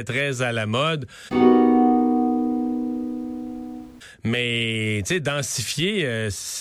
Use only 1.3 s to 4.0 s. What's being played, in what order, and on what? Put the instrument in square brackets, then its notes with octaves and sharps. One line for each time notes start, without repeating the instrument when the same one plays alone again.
[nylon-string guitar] B3 D#4 F#4 G4 A#4 F#5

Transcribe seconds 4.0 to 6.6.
Mais, tu sais, densifier, euh,